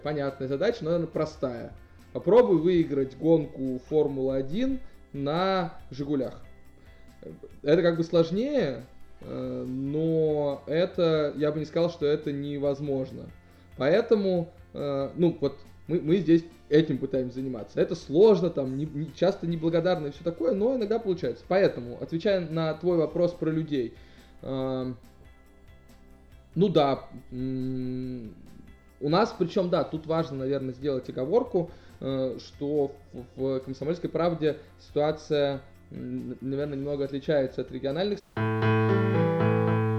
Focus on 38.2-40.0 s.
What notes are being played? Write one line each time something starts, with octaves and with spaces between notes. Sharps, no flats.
A2
A2
G3
E3
A2
A2